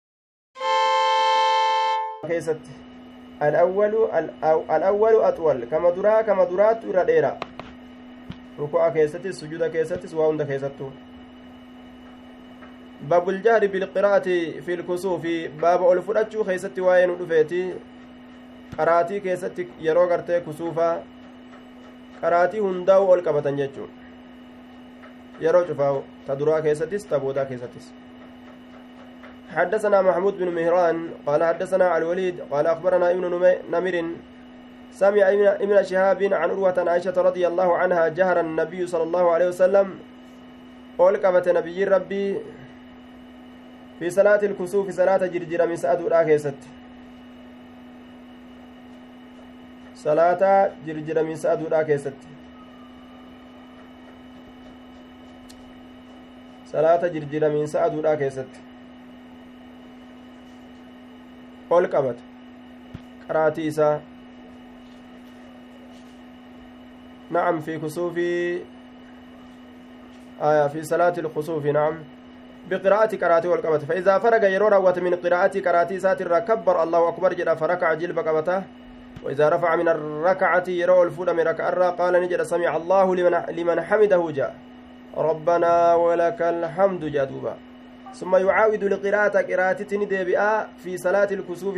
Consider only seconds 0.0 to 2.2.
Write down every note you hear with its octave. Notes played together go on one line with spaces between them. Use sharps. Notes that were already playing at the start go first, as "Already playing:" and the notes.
A4 C5